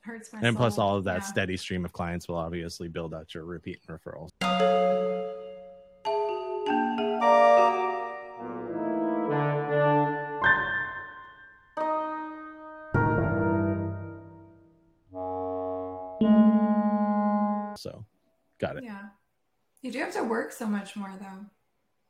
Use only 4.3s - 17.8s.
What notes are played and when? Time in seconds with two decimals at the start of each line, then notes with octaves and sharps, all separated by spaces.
4.41 F#3 F5 D#6
4.60 A4 C#5
6.05 G#4 E5 A5
6.29 F#4
6.66 A#3 D4 G5 A5
6.98 G#4 E5 F#5
7.21 A#3 D5 A#5 D6
7.57 F#4 G4 F#5
8.39 B1 A#2
8.70 E3 A3 A#3 D#4 E4
9.28 D3
9.68 D3 D4
10.42 C6 G6 A6
11.77 D#4 D#5
12.94 A2 D#3 A#4
13.18 G2 E3
15.09 F#2
16.21 G#3 A3